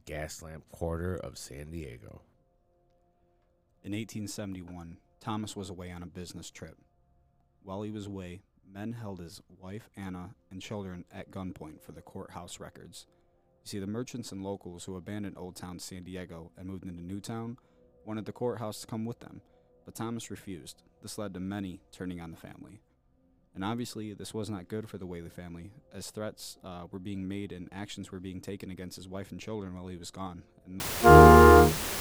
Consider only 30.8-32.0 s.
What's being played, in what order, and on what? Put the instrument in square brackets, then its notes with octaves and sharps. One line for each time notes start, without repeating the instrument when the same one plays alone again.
[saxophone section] D#2 D#3 A#3 F4 G#4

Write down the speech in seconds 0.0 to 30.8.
Gaslamp Quarter of San Diego. In 1871, Thomas was away on a business trip. While he was away, men held his wife Anna and children at gunpoint for the courthouse records. You see, the merchants and locals who abandoned Old Town San Diego and moved into Newtown wanted the courthouse to come with them, but Thomas refused. This led to many turning on the family. And obviously, this was not good for the Whaley family, as threats uh, were being made and actions were being taken against his wife and children while he was gone, and